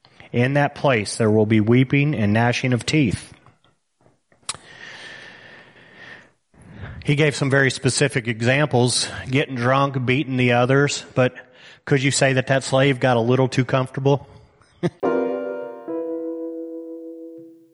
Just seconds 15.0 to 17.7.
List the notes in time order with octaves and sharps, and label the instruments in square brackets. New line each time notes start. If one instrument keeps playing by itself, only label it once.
[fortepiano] C4 F4 A#4 [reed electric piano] G4 B4 D5
[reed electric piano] E4 B4